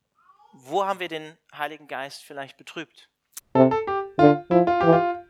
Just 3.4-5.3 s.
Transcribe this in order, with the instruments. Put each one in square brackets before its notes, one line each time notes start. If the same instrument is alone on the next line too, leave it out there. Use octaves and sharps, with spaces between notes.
[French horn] C3 [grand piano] A4
[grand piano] A4
G4
[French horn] D3 [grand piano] F4
[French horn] F3 [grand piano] E4
[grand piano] F4
[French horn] E3 [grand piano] G4
[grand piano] F4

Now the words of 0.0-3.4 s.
Wo haben wir den Heiligen Geist vielleicht betrübt?